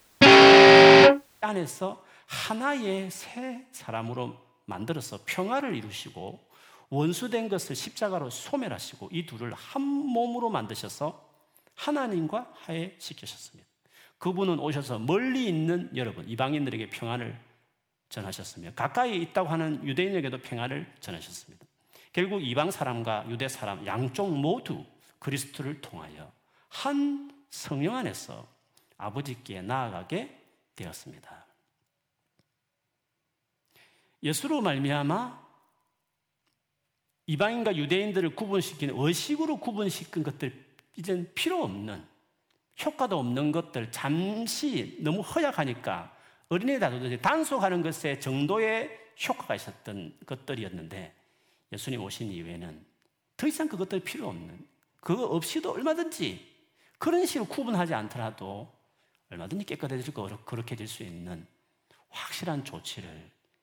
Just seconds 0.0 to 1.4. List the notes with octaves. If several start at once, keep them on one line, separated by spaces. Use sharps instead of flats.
C#4 G4